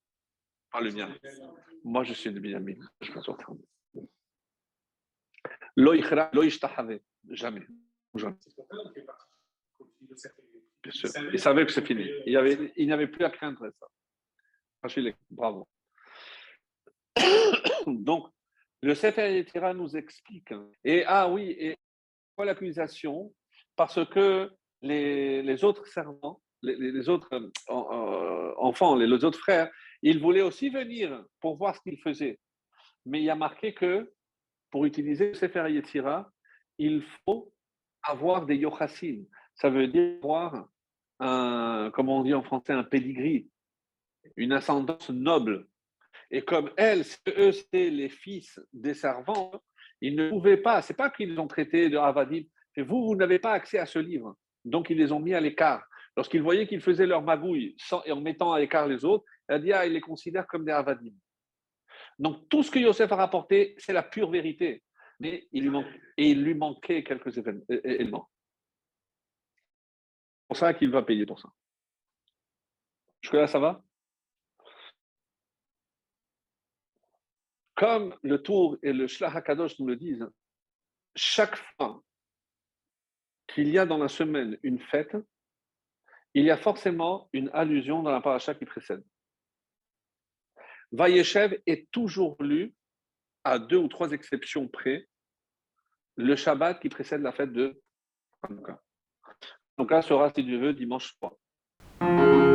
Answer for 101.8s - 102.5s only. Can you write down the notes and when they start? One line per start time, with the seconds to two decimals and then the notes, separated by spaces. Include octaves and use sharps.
102.01 F3
102.18 C#3
102.33 C#3